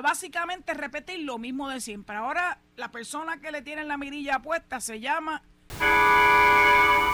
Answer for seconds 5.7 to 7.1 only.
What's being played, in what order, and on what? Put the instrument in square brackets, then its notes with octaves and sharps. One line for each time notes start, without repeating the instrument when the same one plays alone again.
[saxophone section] D4 E4 G4 G#4 D5 F#5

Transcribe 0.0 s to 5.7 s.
básicamente repetir lo mismo de siempre. Ahora la persona que le tiene la mirilla puesta se llama